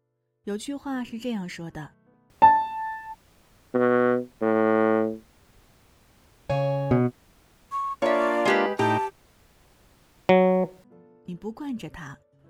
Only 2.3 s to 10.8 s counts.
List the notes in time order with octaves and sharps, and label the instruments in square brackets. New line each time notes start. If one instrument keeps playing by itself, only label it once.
[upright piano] A5
[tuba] B2
A2
[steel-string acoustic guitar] C#3 C#5 G#5
[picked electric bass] B2
[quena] C#6
[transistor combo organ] A#3 D4 F4 [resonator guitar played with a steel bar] C#5 E5 [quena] D5
[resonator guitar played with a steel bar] G#3 G4 B4
[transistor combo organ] A2 D#4 G5 [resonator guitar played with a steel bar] G4 [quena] A5
[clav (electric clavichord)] F#3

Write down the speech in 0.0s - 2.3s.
有句话是这样说的